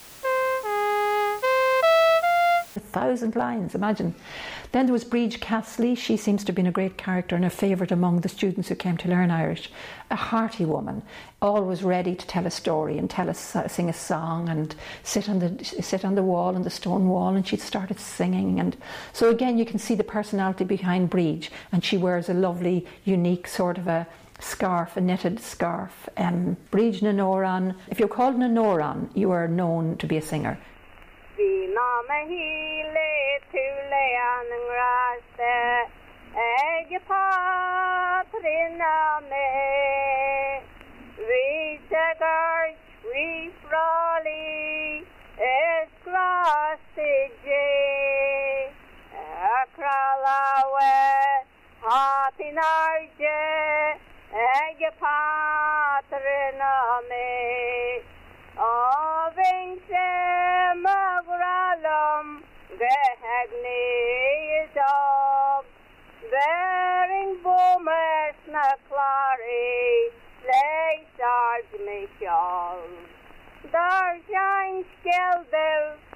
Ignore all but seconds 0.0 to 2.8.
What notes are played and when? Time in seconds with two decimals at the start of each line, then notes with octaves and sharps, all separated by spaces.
0.24 C5
0.65 G#4
1.43 C5
1.83 E5
2.23 F5